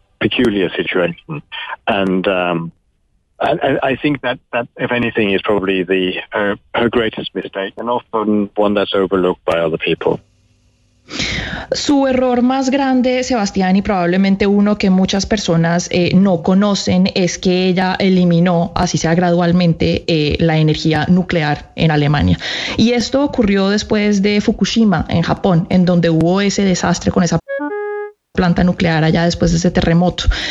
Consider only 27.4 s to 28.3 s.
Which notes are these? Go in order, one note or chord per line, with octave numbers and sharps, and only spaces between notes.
C#5
D4
G#4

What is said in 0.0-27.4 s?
peculiar situation. And um, I, I- I think that, that, if anything, is probably the her, her greatest mistake, and often one that's overlooked by other people. Su error más grande, Sebastián, y probablemente uno que muchas personas eh, no conocen, es que ella eliminó, así sea gradualmente, eh, la energía nuclear en Alemania. Y esto ocurrió después de Fukushima, en Japón, en donde hubo ese desastre con esa